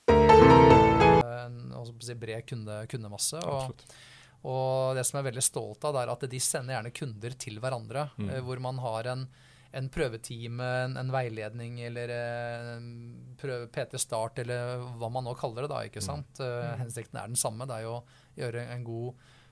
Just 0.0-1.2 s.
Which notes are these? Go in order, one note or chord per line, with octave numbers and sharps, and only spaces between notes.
D2 A#4 A#5
A4 A5
C3 E3
A#4 A#5
A1 A4 A5
E3 G#4 G#5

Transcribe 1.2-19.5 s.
en si, bred kunde, kundemasse. Og, og det som jeg er veldig stolt av, er at de sender gjerne kunder til hverandre. Mm. eh, Hvor man har en, en prøvetime, en, en veiledning eller en prøve PT Start, eller hva man nå kaller det. da, ikke sant? Mm. Hensikten er den samme. Det er jo å gjøre en god